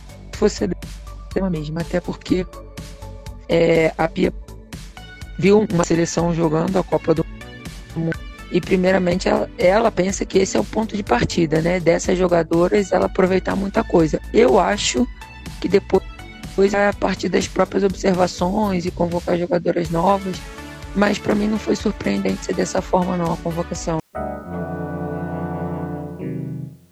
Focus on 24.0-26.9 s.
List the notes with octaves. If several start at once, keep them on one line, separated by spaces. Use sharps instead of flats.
D2 G3 D#5 E5 F#5
F2 D3 E3
C3 D#3 F#3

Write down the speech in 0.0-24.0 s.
que fosse a mesma, até porque é, a Pia viu uma seleção jogando a Copa do Mundo e primeiramente ela, ela, pensa que esse é o ponto de partida, né? Dessas jogadoras ela aproveitar muita coisa. Eu acho que depois, depois a partir das próprias observações e convocar jogadoras novas, mas para mim não foi surpreendente ser dessa forma não a convocação.